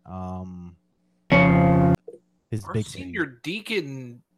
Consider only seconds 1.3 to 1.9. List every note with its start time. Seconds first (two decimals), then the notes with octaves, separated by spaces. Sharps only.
1.32 F2 C#3 F3 C#4